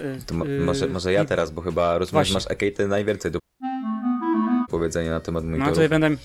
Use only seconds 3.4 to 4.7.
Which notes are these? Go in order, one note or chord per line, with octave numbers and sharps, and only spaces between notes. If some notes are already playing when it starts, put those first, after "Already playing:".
C4
A3
B3
E4
A3
B3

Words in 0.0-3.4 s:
y, To y, może, może ja i- teraz, bo chyba rozumiem, masz Ekate najwięcej do